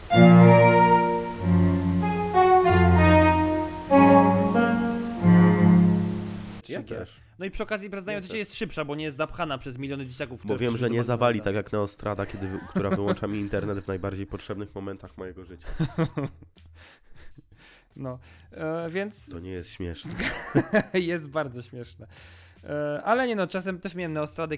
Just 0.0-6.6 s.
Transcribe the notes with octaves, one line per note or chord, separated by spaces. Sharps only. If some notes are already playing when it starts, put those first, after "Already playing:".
A#2 F3 F5
A#4
F#2 F3
G#4
F#4
F2 F3 F4
D#4
G#2 F#3 C#4
A#3
G#2 F3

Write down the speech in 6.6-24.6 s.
3G. Ja też. No i przy okazji znając Ja jest szybsza, bo nie jest zapchana przez miliony dzieciaków. Bo wiem, że nie zawali tak jak Neostrada, kiedy, która wyłącza mi internet w najbardziej potrzebnych momentach mojego życia. No, e, więc To nie jest śmieszne. jest bardzo śmieszne. E, ale nie no, czasem też miałem neostradę